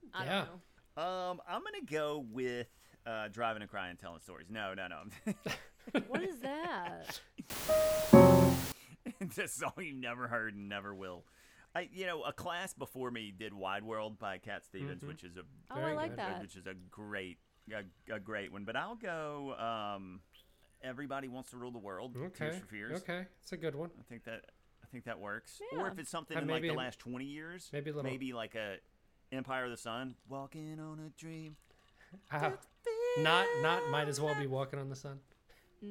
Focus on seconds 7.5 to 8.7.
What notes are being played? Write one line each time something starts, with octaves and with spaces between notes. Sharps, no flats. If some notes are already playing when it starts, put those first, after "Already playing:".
D#5
F2 C3 F#3 C4 C#5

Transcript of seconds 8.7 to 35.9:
it's a song you never heard and never will. I, you know, a class before me did "Wild World" by Cat Stevens, which is a Oh, Very I like good. that. which is a great, a, a great one. But I'll go. Um, Everybody wants to rule the world. Okay. Tears Okay. for Fears. Okay. It's a good one. I think that I think that works. Yeah. Or if it's something Uh, in like the last twenty years, maybe a little- maybe like a Empire of the Sun, walking on a dream. Ah, not not might as well be walking on the sun.